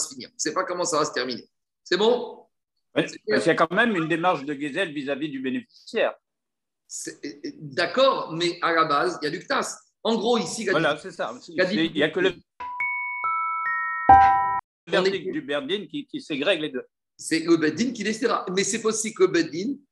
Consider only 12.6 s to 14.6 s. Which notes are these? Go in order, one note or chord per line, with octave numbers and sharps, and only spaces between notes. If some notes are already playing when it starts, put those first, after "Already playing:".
Already playing: B5
C#7
E6
A#6
G5 B5